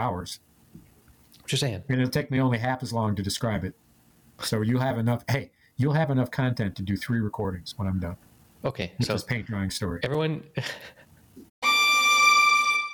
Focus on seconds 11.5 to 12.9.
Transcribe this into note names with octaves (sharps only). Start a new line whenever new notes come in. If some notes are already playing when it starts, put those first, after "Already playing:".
D6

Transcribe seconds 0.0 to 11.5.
hours. Just saying. And it'll take me only half as long to describe it. So you'll have enough. Hey, you'll have enough content to do three recordings when I'm done. Okay. So this paint drawing story. everyone,